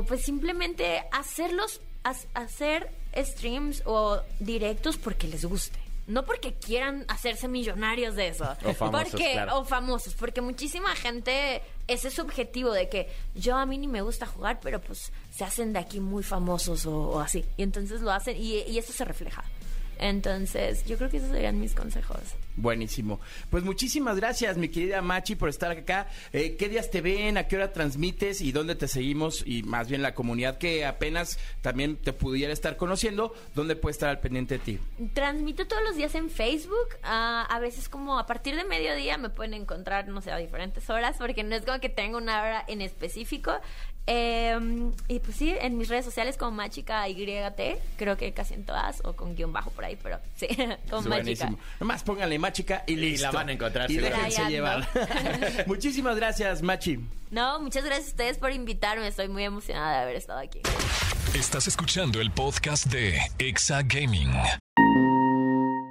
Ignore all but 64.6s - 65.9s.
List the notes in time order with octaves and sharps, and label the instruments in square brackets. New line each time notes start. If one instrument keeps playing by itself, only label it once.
[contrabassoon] A1 [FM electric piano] A#5
[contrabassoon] C3